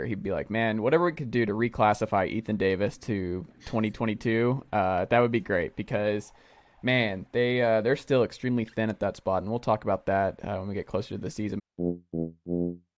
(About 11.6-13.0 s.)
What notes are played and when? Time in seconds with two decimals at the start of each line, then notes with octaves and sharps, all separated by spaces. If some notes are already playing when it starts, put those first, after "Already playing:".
11.79 F2
12.13 E2
12.47 F2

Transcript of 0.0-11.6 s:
he'd be like, man, whatever we could do to reclassify Ethan Davis to 2022, uh, that would be great because, man, they, uh, they're still extremely thin at that spot. And we'll talk about that uh, when we get closer to the season.